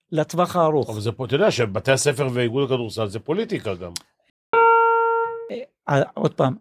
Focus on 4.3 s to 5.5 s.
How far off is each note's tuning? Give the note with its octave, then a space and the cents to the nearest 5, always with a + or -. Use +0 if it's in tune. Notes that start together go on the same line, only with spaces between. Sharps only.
A#4 -25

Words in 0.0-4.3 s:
לטווח הארוך. אבל זה פה, אתה יודע שבתי הספר ואיגוד הכדורסל זה פוליטיקה גם.